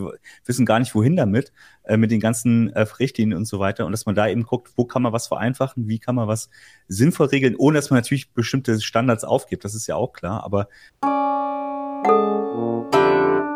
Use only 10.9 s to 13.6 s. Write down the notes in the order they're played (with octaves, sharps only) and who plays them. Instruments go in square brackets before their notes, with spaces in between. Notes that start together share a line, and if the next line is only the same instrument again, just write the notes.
[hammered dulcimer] C#4 D5
[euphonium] G#3 [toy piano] A4 F#5 [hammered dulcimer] A5
[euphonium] A#2
[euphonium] F2 [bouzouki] D3 G3 E5 [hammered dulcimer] D4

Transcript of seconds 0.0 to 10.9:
wir wissen gar nicht, wohin damit, äh, mit den ganzen äh, Richtlinien und so weiter und dass man da eben guckt, wo kann man was vereinfachen, wie kann man was sinnvoll regeln, ohne dass man natürlich bestimmte Standards aufgibt, das ist ja auch klar, aber